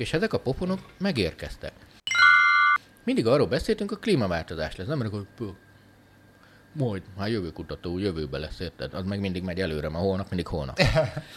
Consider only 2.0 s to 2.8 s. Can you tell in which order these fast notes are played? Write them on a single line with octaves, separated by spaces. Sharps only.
F#7 C7 F6 F#6 D6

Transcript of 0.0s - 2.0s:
És ezek a pofonok megérkeztek.